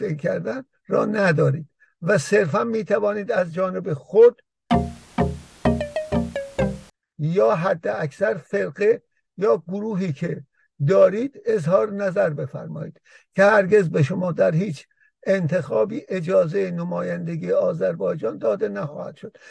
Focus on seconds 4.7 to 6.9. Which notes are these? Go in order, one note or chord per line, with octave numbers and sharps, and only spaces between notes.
D#2 C#3 F3 A#3 F5
D#2 C#3 F3 A#3
D#2 C#3 F3 A#3 D#5
D5
D#5
D#2 C#3 F3 A#3 D5
C#5
C2 C3 D#3 G3 C5